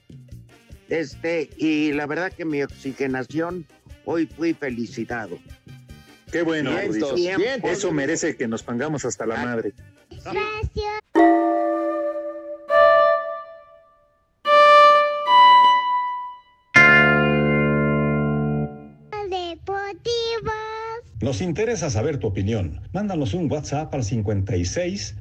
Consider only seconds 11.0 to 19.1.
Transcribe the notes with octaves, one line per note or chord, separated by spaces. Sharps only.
E4 G4 D5 F5
D5 E5
D5
B5
D2 F4